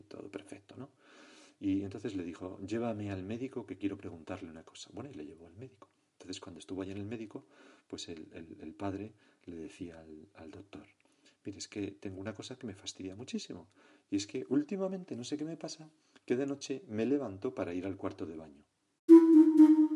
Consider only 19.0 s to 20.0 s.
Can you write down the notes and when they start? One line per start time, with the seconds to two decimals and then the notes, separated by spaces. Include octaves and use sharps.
19.09 E4
19.33 D#4
19.58 D#4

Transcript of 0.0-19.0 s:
todo perfecto, ¿no? Y entonces le dijo, llévame al médico que quiero preguntarle una cosa. Bueno, y le llevó al médico. Entonces, cuando estuvo allá en el médico, pues el, padre le decía al, al doctor, mire, es que tengo una cosa que me fastidia muchísimo. Y es que últimamente, no sé qué me pasa, que de noche me levanto para ir al cuarto de baño.